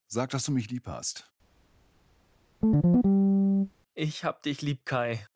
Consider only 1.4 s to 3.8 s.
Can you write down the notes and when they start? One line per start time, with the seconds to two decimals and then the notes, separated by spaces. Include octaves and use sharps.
2.63 A3
2.73 D3
2.84 F3
2.94 B3
3.04 G3